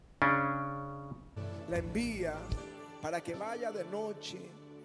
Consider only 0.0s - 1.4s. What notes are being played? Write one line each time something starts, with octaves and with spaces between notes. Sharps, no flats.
C#3 C#4 D4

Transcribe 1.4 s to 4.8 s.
la envía para que vaya de noche